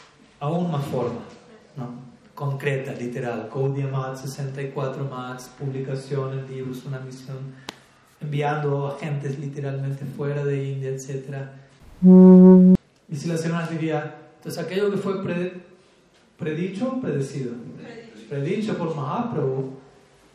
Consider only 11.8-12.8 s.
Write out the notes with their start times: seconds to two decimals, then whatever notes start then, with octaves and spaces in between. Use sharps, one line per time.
12.02 F#3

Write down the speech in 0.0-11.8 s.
aún más forma. ¿no? concreta, literal. Code Mat, 64 más, publicaciones, libros, una misión, enviando agentes literalmente fuera de India, etc.